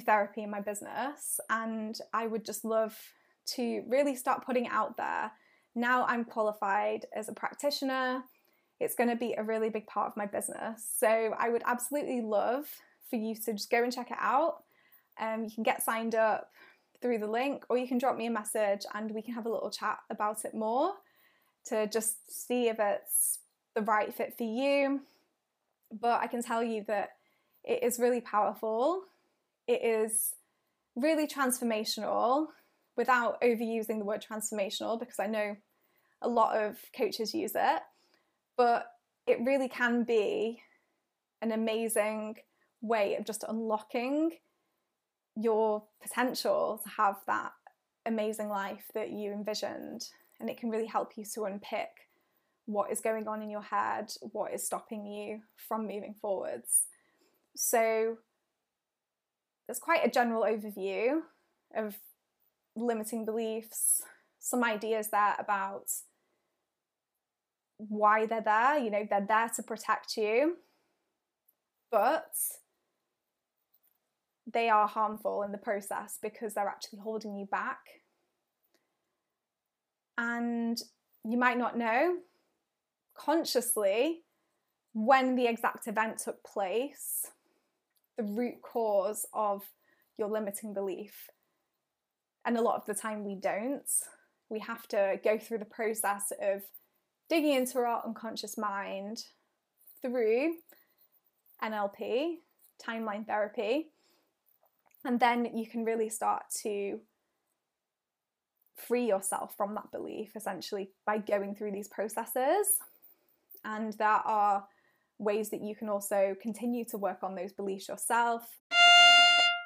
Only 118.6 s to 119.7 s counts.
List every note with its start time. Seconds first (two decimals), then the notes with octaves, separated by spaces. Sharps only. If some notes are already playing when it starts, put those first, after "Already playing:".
118.73 F5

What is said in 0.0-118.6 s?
therapy in my business and I would just love to really start putting it out there. Now I'm qualified as a practitioner. It's going to be a really big part of my business. So I would absolutely love for you to just go and check it out. Um, you can get signed up through the link, or you can drop me a message and we can have a little chat about it more to just see if it's the right fit for you. But I can tell you that it is really powerful. It is really transformational without overusing the word transformational because I know a lot of coaches use it. But it really can be an amazing way of just unlocking your potential to have that amazing life that you envisioned. And it can really help you to unpick what is going on in your head, what is stopping you from moving forwards. So, there's quite a general overview of limiting beliefs, some ideas there about why they're there. You know, they're there to protect you, but they are harmful in the process because they're actually holding you back. And you might not know consciously when the exact event took place, the root cause of your limiting belief. And a lot of the time we don't. We have to go through the process of digging into our unconscious mind through NLP, timeline therapy, and then you can really start to free yourself from that belief essentially by going through these processes. And there are ways that you can also continue to work on those beliefs yourself,